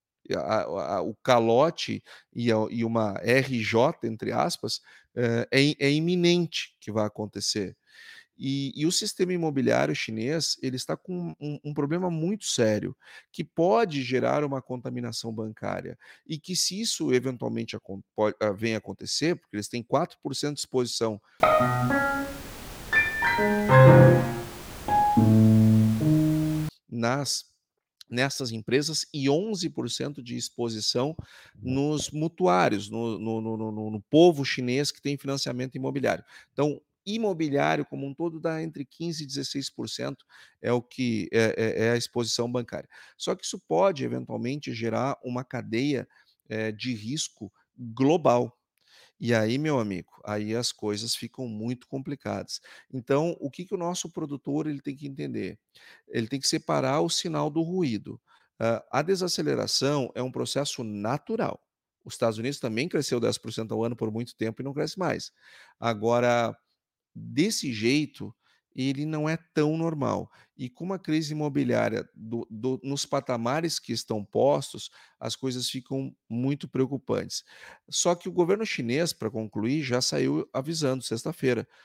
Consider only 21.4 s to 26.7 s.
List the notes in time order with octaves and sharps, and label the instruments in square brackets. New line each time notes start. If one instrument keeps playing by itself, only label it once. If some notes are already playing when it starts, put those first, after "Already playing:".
[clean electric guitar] D#5
B2
C#4
[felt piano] A6 D7
A#5 G6 B6
G#3
C3 C5 G#6
F2 G#2 C3 E3 F3
A#2
G#5
A2
D#3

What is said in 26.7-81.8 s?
nas nessas empresas e 11% de exposição nos mutuários, no, no, no, no, povo chinês que tem financiamento imobiliário. Então, imobiliário como um todo dá entre 15% e 16% é o que é, é, é, a exposição bancária. Só que isso pode eventualmente gerar uma cadeia é, de risco global. E aí, meu amigo, aí as coisas ficam muito complicadas. Então, o que, que o nosso produtor ele tem que entender? Ele tem que separar o sinal do ruído. Uh, a desaceleração é um processo natural. Os Estados Unidos também cresceu 10% ao ano por muito tempo e não cresce mais. Agora, desse jeito, ele não é tão normal. E com uma crise imobiliária do, do, nos patamares que estão postos, as coisas ficam muito preocupantes. Só que o governo chinês, para concluir, já saiu avisando sexta-feira: